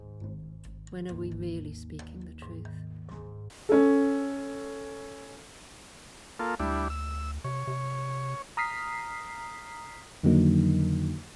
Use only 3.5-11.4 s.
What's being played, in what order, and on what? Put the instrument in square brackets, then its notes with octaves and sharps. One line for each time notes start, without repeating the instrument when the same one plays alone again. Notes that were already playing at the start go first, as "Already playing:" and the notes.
[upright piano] C#4 A4
[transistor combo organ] A#3 F4 A4
[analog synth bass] D2 [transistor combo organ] G3 D4 E4
[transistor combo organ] E6
[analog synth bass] C3 [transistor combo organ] C#5
[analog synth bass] C3
[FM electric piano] A#5 D#6 F6 B6 C7
F2 D3 D#3 F#3 A#3 D#4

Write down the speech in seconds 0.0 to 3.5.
When are we really speaking the truth?